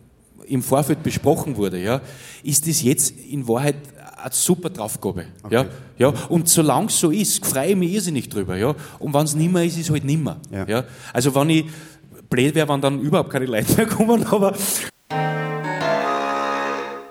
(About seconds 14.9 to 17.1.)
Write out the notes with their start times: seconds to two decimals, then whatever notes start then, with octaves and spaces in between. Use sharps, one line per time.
15.10 D3 D#3 A#3 C4 A4
15.63 F#3 D4
15.81 C#2 G#3 F4 E5 A5
16.01 G#4 A4 G#5 D#6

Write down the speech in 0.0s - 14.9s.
im Vorfeld besprochen wurde, ja, ist das jetzt in Wahrheit eine super Draufgabe. Okay. Ja, ja. Und solange es so ist, freue ich mich irrsinnig drüber. Ja. Und wenn es nimmer ist, ist es halt nimmer. Ja. Ja. Also wenn ich blöd wäre, wenn dann überhaupt keine Leute mehr kommen, aber,